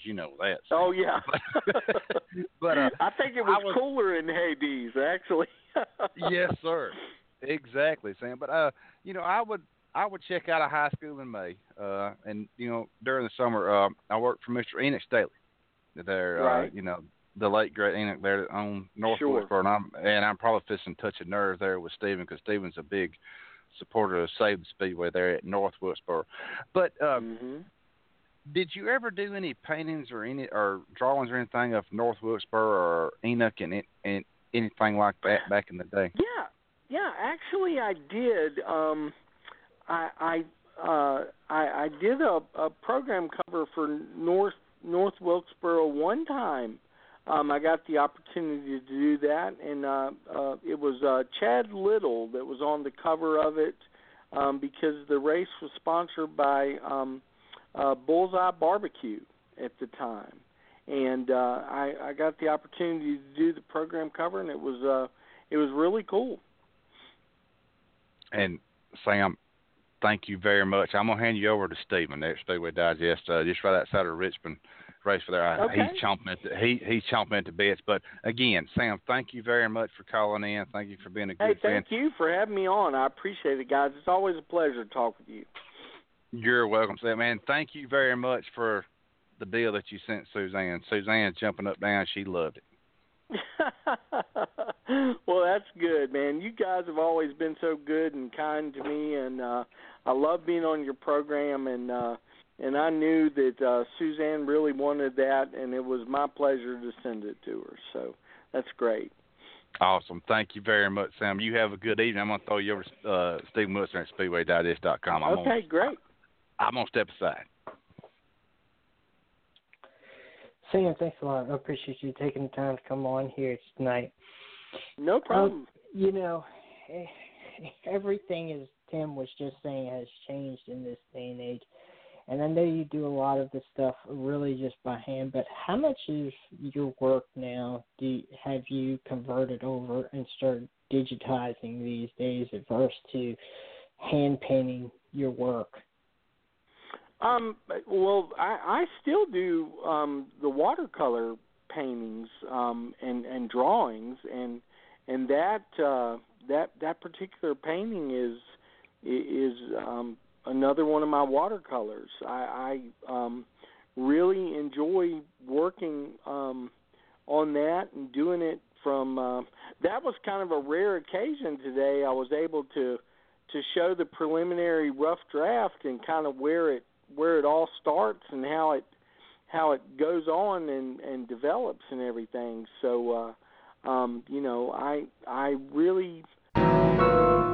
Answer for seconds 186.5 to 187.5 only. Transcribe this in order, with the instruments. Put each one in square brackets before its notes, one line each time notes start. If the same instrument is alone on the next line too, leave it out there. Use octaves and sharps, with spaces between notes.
[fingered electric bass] G#1 A2 D#3 [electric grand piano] C3 F#3 [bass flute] E3 [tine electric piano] A#5
[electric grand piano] A3 A#3 F5 [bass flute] F4 [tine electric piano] B4 C#6 E6